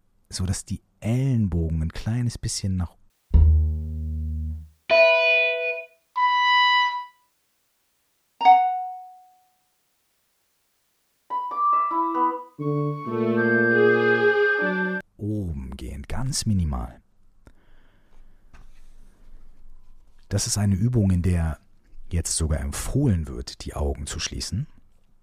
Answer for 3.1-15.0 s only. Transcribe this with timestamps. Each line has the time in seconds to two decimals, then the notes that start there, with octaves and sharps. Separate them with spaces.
3.34 D#2
4.91 B4 E5
6.17 B5
8.41 F#5 A#5
11.30 B5
11.51 D6
11.73 E5
11.91 E4
12.14 B3
12.59 D3 C#6
13.07 A#2 A3
13.37 C5 D6 G6
13.72 G#4
14.62 F#3 D4